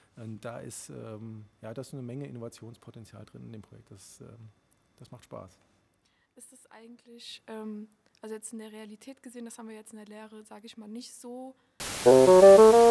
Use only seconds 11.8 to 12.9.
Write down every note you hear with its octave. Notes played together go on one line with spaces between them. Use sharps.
B2
C3
F#3
G3
A3
A#3